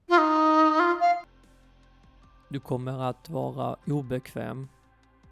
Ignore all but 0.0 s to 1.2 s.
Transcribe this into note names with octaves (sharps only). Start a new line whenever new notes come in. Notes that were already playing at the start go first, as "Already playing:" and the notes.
F4
D#4
F4
F5